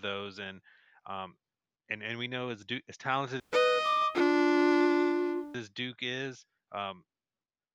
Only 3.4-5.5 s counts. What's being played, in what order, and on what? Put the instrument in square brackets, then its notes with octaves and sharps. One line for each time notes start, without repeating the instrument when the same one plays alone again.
[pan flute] B4 [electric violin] D#5
[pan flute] D6
[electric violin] D4 [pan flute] F4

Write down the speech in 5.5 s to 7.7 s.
as Duke is, um,